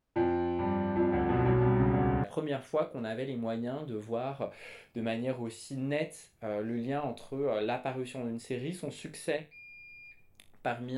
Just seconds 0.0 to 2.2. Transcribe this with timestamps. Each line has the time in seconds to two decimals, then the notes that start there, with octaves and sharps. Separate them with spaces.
0.16 F2 F3
0.59 G2 G3
0.96 F2 F3
1.12 D2 D3
1.29 B1 B2
1.45 B1 B2
1.61 C2 C3
1.77 C#2 C#3
1.93 D2 D3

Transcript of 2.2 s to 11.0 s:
première fois qu'on avait les moyens de voir de manière aussi nette le lien entre l'apparition d'une série, son succès parmi